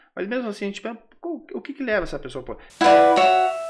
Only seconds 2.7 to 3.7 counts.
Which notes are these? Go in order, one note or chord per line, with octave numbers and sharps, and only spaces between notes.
E4 B4 D5 F#5
F#4 C#5 E5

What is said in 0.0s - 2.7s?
Mas mesmo assim, a gente pensa, o que, que leva essa pessoa?